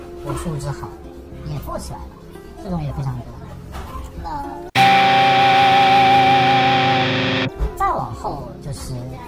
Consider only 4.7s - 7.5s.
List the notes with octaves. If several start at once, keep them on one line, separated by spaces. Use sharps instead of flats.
C3 F#3 G5